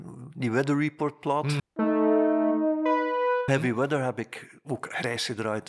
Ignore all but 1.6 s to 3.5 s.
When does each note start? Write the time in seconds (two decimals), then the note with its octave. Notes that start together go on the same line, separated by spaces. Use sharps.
1.79 A3 D#4
2.85 B4